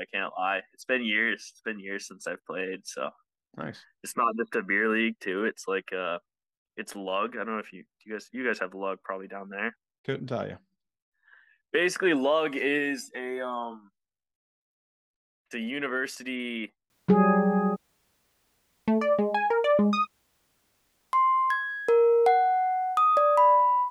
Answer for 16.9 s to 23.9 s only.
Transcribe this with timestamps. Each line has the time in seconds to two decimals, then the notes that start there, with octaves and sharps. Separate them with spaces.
17.08 F#3 G3 G#4
18.88 A3
19.01 D5
19.19 G#3
19.34 G#5
19.50 A#4
19.64 D5
19.79 G#3
19.93 D#6
21.13 C6
21.50 G#6
21.88 A#4
22.26 F#5
22.97 D#6
23.17 D5
23.37 B5